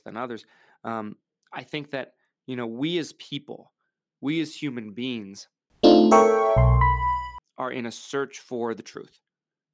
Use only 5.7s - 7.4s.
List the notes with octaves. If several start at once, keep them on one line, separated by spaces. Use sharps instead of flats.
A3 C4 D4 D#4 F4
A4 A#4 C#5 E5 G5 C#6
B1 C6
B5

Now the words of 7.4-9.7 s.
are in a search for the truth